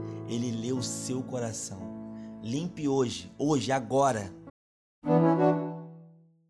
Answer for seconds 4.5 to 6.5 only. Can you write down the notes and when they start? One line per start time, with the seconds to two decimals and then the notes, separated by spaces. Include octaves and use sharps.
5.05 E3 B3 D4
5.21 C#4 E4
5.38 D4 F#4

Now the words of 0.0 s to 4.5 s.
ele lê o seu coração. Limpe hoje, hoje, agora,